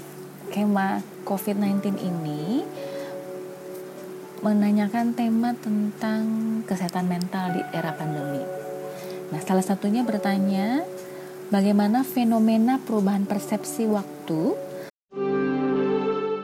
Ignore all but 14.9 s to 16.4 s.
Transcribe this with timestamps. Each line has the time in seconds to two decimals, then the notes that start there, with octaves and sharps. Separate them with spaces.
15.15 D3 G3 C4 G4
15.75 A4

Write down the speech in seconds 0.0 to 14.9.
Kema COVID-19 ini menanyakan tema tentang kesehatan mental di era pandemi. Nah, salah satunya bertanya bagaimana fenomena perubahan persepsi waktu